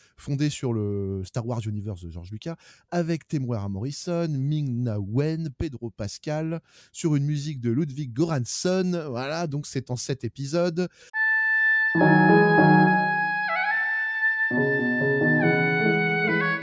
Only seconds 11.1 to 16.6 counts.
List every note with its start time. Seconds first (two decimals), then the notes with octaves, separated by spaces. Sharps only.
11.15 A5
11.95 E3
12.00 D#3 F#3 G#5
12.29 E3 G#3
12.58 D#3 F#3
12.86 G#5
13.49 E5
13.56 F#5
13.64 G#5
13.71 A5
14.51 B2
14.57 C#3 A5
14.79 B2
15.01 C#3
15.21 B2 D#3
15.43 C#3 E3 F#5
15.80 A3
15.85 E3 G#3
16.24 A3
16.28 E3 G#3 B4
16.41 C#5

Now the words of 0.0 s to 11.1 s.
fondée sur le Star Wars Universe de George Lucas, avec Temuera Morrison, Ming-Na Wen, Pedro Pascal, sur une musique de Ludwig Göransson. Voilà, donc c'est en sept épisodes